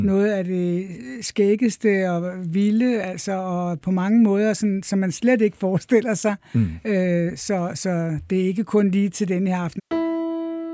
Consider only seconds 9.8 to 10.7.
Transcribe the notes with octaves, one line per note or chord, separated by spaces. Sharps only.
E4